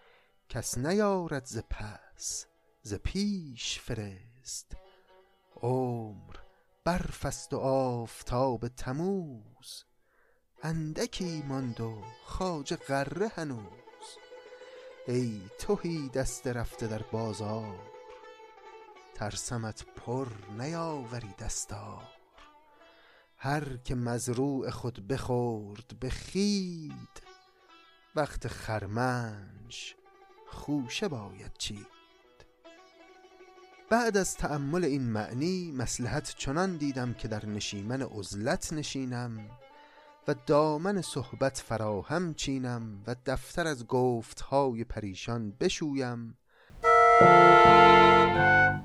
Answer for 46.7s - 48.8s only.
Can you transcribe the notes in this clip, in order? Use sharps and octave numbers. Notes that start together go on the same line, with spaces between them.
A#4 E5 F5
D3 F3 F4 A4
F#1
G1 C5 F#5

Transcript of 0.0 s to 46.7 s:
کس نیارد ز پس ز پیش فرست. عمر برف است و آفتاب تموز اندکی ماند و خواجه غره هنوز. ای تهی دست رفته در بازار ترسمت پر نیاوری دستار. هر که مزروع خود بخورد به خوید وقت خرمنش خوشه باید چید. بعد از تأمل این معنی مسلحت چنان دیدم که در نشیمن عزلت نشینم و دامن صحبت فراهم چینم و دفتر از گفتهای پریشان بشویم